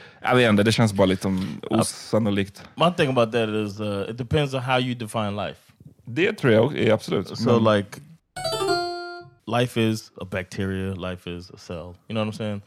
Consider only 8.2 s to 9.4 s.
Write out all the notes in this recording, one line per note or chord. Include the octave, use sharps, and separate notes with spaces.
F#5
E5
A4
G4
F4